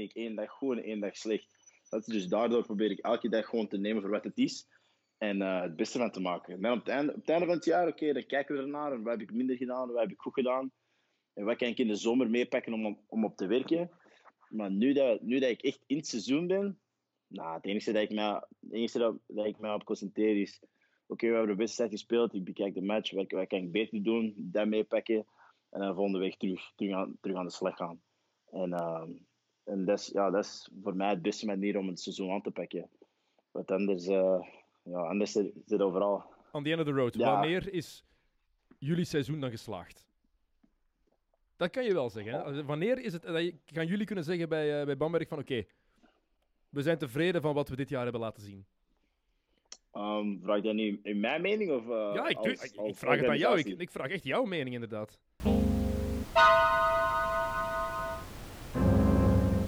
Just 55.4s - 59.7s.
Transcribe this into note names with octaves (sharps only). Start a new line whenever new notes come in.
C#2 F#2 G#3 A#3 C4
E5 A#5 C6 D#6 F#6
G#1 C#2 F#2 C4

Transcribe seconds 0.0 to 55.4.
ik één dag goed en één dag slecht. Dat dus daardoor probeer ik elke dag gewoon te nemen voor wat het is. En uh, het beste van te maken. En op het einde, op het einde van het jaar, oké, dan kijken we ernaar. En wat heb ik minder gedaan, wat heb ik goed gedaan. En wat kan ik in de zomer meepakken om, om op te werken. Maar nu dat, nu dat ik echt in het seizoen ben, nou, het enige dat ik mij, het enige dat, dat ik mij op concentreer is: oké, we hebben de wedstrijd gespeeld, ik bekijk de match, wat, wat kan ik beter doen, dat meepakken en dan volgende week terug, terug, aan, terug aan de slag gaan. En, uh, en dat, is, ja, dat is voor mij het beste manier om het seizoen aan te pakken. Want anders, uh, ja, anders zit het overal. On the end of the road, ja. wanneer is jullie seizoen dan geslaagd? Dat kan je wel zeggen. Hè? Wanneer is het, gaan jullie kunnen zeggen bij, uh, bij Bamberg van oké, okay, we zijn tevreden van wat we dit jaar hebben laten zien? Um, vraag je nu in mijn mening? Of, uh, ja, ik, als, ik, als ik vraag het aan jou. Ik, ik, vraag echt jouw mening inderdaad.